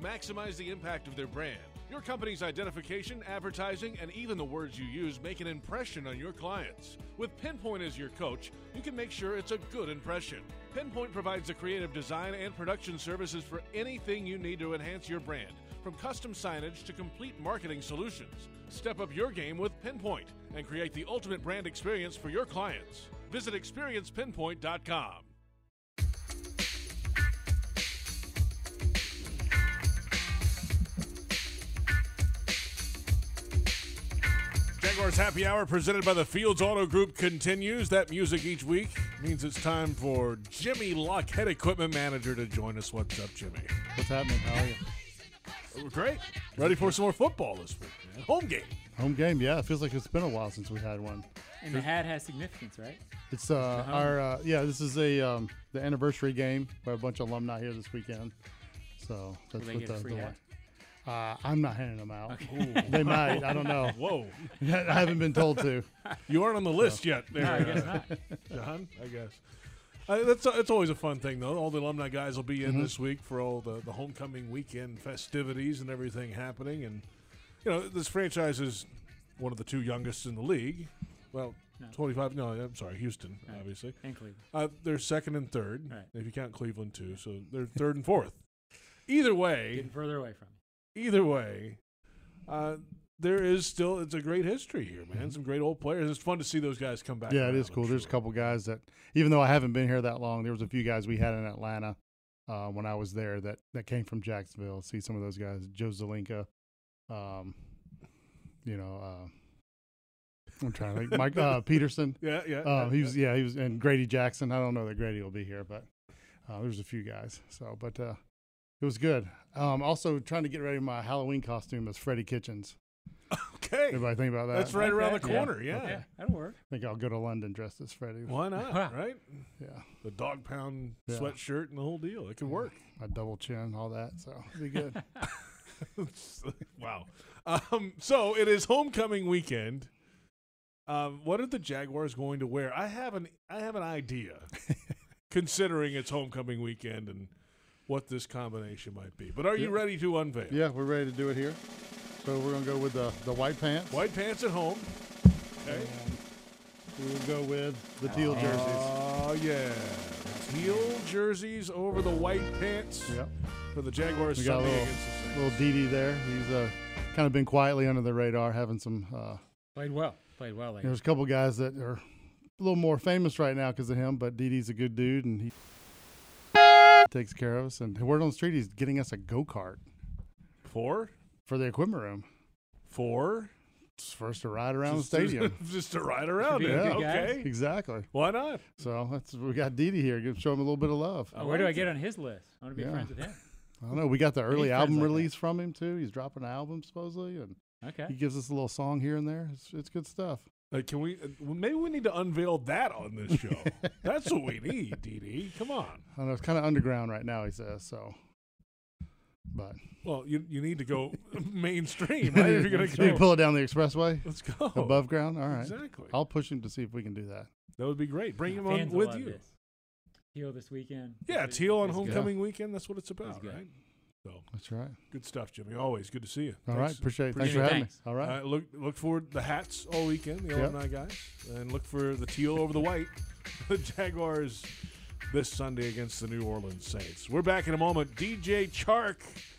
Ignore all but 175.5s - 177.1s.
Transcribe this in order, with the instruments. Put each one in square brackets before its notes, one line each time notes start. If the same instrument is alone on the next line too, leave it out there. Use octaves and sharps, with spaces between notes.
[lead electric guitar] G#4 [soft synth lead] F5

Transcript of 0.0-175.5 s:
maximize the impact of their brand. Your company's identification, advertising, and even the words you use make an impression on your clients. With Pinpoint as your coach, you can make sure it's a good impression. Pinpoint provides the creative design and production services for anything you need to enhance your brand, from custom signage to complete marketing solutions. Step up your game with Pinpoint and create the ultimate brand experience for your clients. Visit experiencepinpoint.com. Jaguars Happy Hour presented by the Fields Auto Group continues. That music each week means it's time for Jimmy Luck, head equipment manager, to join us. What's up, Jimmy? What's happening? How are you? We're great. Ready for some more football this week, man. Home game. Home game, yeah. It feels like it's been a while since we had one. And the hat has significance, right? It's uh, our uh, yeah. This is a um, the anniversary game. We have a bunch of alumni here this weekend, so that's they what get the, a free the hat? Uh, I'm not handing them out. They might. I don't know. Whoa. I haven't been told to. You aren't on the list yet, there, No, I guess uh, not. John. I guess. Uh, that's it's always a fun thing, though. All the alumni guys will be in this week for all the, the homecoming weekend festivities and everything happening. And, you know, this franchise is one of the two youngest in the league. Well, No. 25. No, I'm sorry, Houston, obviously. And Cleveland. Uh, they're second and third, Right. if you count Cleveland, too. So they're third and fourth. Either way, Getting further away from me. either way, uh, there is still it's a great history here, man. Some great old players. It's fun to see those guys come back. Mm-hmm. Yeah, it around, is I'm cool. There's a couple guys that, even though I haven't been here that long, there was a few guys we had in Atlanta uh, when I was there that that came from Jacksonville. See some of those guys, Joe Zelenka, um, you know, uh, I'm trying to think, Mike uh, Peterson. Yeah, yeah. Uh, yeah, he was, yeah. yeah, he was, and Grady Jackson. I don't know that Grady will be here, but uh, there's a few guys. So, but uh, it was good. Um, also, trying to get ready my Halloween costume as Freddie Kitchens. Okay, Everybody think about that? that's right around the corner. Yeah. Yeah, that'll work. I think I'll go to London dressed as Freddie. Why not? Right? Yeah, The dog pound Yeah. sweatshirt and the whole deal. It could work. my double chin, all that. So it'll be good. wow. Um, so it is homecoming weekend. Um, what are the Jaguars going to wear? I have an I have an idea, considering it's homecoming weekend and what this combination might be. But are you Yeah. ready to unveil? yeah, we're ready to do it here. So we're gonna go with the the white pants. White pants at home. Okay. And we will go with the teal jerseys. Oh yeah, teal jerseys over the white pants Yep. for the Jaguars We got a Sunday little, against the Saints. little Dede there. He's uh, kind of been quietly under the radar, having some. Uh, Played well. Played well. Like, there's a couple guys that are a little more famous right now because of him, but Dede's a good dude and he